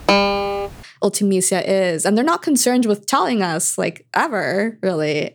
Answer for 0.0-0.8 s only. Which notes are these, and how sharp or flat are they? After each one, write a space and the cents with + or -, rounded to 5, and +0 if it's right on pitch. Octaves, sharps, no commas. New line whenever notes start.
G3 +35